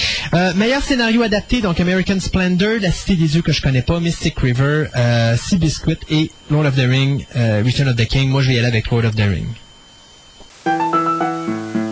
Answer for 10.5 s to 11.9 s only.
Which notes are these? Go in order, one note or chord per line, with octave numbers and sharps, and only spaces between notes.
E3 G5
A5
E3 E6
E6
E3 F#5
A2
A2